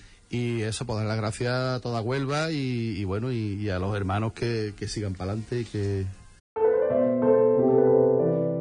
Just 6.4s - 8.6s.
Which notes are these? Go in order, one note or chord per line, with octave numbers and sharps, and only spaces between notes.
A4
B4
C5
D5
B2 C5 E5
B2 A4 C5
C3 G4
A4
B4
C3 A4 C5
E3 B4 D5